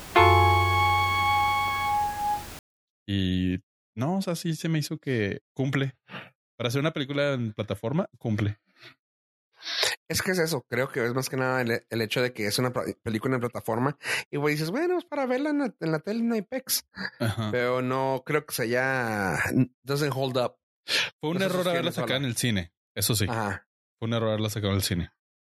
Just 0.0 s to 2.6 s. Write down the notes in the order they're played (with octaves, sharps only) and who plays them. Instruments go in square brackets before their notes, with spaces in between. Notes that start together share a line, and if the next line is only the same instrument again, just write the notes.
[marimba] F#2 F#4 [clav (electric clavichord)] F4 A4 [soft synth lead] G#5 [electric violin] C#6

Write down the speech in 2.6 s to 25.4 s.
Y no, o sea, sí se me hizo que cumple. Para hacer una película en plataforma, cumple. Es que es eso. Creo que es más que nada el, el hecho de que es una película en plataforma y güey dices, bueno, es para verla en la, en la tele en Apex, Ajá. pero no creo que se haya doesn't hold up. Fue un error haberla sacado en el cine. Eso sí, Ajá. Fue un error haberla sacado en el cine.